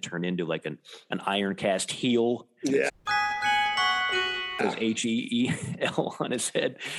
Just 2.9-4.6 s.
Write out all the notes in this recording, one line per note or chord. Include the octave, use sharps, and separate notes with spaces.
G#5 D#6 F#6 B6
G#5 F#6 C#7 F#7
F#5 C#6 B6 F#7
F#4 F#6 D#7 F#7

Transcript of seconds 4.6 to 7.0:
says H E E L on his head.